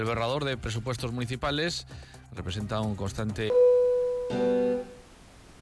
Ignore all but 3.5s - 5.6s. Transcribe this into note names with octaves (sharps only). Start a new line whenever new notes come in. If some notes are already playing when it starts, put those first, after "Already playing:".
Already playing: B4
B2 G3 B3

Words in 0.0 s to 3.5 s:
borrador de presupuestos municipales representa un constante